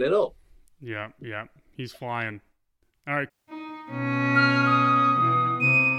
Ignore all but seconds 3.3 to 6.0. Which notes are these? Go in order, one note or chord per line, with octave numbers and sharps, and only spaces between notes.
D#4
B2 C#4
F6
D#6
B2 E3
C3 D#7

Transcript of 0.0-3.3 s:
it up. Yeah. Yeah. He's flying. All right.